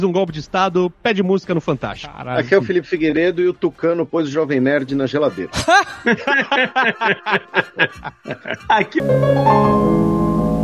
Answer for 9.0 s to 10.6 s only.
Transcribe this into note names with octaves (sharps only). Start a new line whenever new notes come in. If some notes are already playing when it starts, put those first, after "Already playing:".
Already playing: C#3 G#3 C#4 C#5
C#2 C5
C#5
C#4
G#5
G#3 A5 C6
A1 C6
E3
A2
A1
A1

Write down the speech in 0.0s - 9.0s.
um golpe de estado, pede música no Fantástico. Caralho. Aqui é o Felipe Figueiredo e o Tucano pôs o Jovem Nerd na geladeira. Aqui